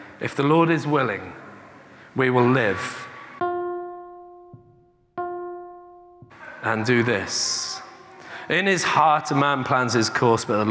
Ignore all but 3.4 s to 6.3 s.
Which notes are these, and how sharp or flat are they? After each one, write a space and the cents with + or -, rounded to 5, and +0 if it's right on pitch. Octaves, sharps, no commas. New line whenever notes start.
F4 +20
F4 +20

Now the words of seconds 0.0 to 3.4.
if the Lord is willing, we will live